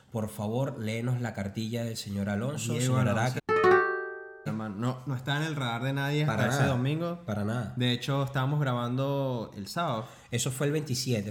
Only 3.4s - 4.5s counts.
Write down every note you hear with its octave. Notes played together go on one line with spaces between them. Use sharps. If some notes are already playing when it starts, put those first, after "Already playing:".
A4
D#5
F#4
G4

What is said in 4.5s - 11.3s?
hermano. No, no está en el radar de nadie hasta Para ese nada. domingo. Para nada. De hecho, estábamos grabando el sábado. Eso fue el 27.